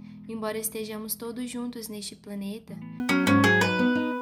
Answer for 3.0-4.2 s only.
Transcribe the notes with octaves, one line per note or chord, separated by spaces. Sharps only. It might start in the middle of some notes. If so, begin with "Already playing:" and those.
Already playing: B3
F#3 C#4
G#2 C#4
F#3 G#4
D#4 B4
B3
D#4